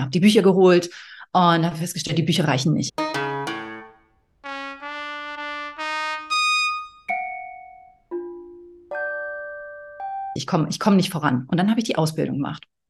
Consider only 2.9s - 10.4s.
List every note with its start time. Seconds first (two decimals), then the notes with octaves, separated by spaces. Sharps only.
2.98 D#4
3.14 C#3
3.47 A2
4.44 C#4
4.82 D4
5.37 D4
5.78 D#4
6.31 D#6
7.09 F5 F#5 C#7 D7
8.11 D4 F4
8.91 D5 F#5 A5 G6
10.00 G5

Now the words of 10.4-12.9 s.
Ich komme ich komm nicht voran. Und dann habe ich die Ausbildung gemacht.